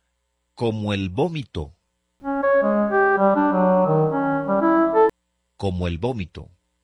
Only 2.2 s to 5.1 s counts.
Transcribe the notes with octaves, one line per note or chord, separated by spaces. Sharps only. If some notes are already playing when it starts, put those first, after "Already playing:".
C#4
C#5
G#3
G4
G3
D4
F#3
D#3
C#4
G3
E4
A4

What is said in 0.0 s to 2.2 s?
como el vómito,